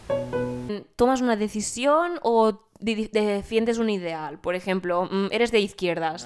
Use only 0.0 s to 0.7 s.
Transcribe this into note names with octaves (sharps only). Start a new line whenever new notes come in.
B2 C#5
B2 B4